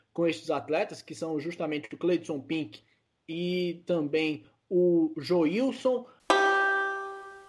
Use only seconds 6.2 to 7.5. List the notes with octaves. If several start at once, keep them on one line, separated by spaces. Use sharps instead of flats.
G4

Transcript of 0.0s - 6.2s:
com estes atletas, que são justamente o Cleidson Pink e também o Joilson.